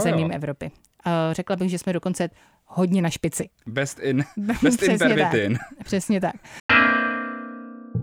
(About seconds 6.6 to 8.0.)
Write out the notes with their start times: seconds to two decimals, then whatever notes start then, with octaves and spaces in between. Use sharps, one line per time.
6.69 A#3 C4 D4 B4 D#5 E5